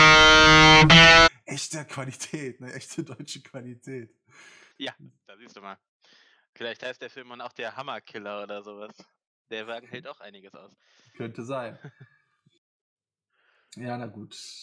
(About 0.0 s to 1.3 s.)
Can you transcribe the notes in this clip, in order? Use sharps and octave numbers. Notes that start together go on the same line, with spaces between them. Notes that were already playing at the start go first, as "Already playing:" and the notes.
Already playing: D#3
E3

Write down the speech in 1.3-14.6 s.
echte Qualität, ne? Echte deutsche Qualität. ja, da siehst du mal. Vielleicht heißt der Film dann auch der Hammerkiller oder sowas. Der Wagen hält auch einiges aus. Könnte sein. ja, na gut.